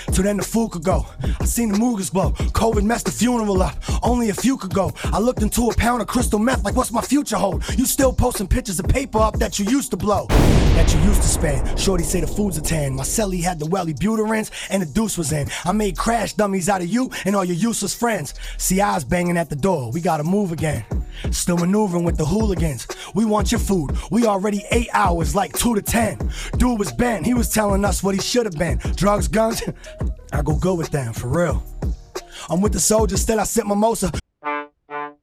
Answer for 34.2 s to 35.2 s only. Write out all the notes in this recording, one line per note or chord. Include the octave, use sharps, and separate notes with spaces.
D3
D3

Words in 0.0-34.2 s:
Till then the fool could go. I seen the Moogers blow. COVID messed the funeral up. Only a few could go. I looked into a pound of crystal meth like what's my future hold? You still posting pictures of paper up that you used to blow. That you used to spend. Shorty say the food's a tan. My celly had the welly butyrins and the deuce was in. I made crash dummies out of you and all your useless friends. See, I was banging at the door. We gotta move again. Still maneuvering with the hooligans. We want your food. We already eight hours, like two to ten. Dude was bent. He was telling us what he should have been. Drugs, guns. I go good with them, for real. I'm with the soldiers, still I sip mimosa.